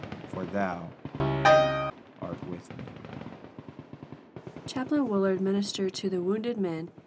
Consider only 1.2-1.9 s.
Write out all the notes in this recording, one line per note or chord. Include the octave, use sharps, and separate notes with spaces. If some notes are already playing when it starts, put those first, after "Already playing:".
Already playing: C#2 G3 C#4 E4
D#5 G5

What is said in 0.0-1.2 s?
for thou